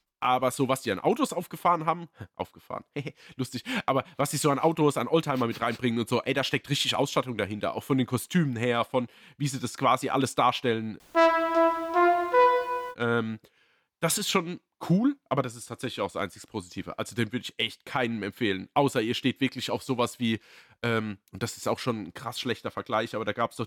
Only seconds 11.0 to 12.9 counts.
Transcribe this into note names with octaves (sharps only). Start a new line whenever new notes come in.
E4
E4
F4
B4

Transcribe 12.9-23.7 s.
Ähm, das ist schon cool, aber das ist tatsächlich auch das einzig Positive. Also den würde ich echt keinem empfehlen. Außer ihr steht wirklich auf sowas wie, ähm, und das ist auch schon ein krass schlechter Vergleich, aber da gab es doch